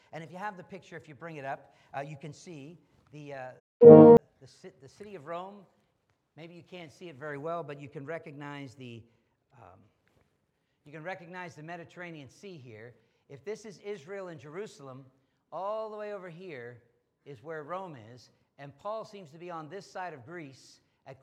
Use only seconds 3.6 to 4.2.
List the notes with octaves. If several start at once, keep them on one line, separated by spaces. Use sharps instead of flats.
G#2 D#3 A#3 A#4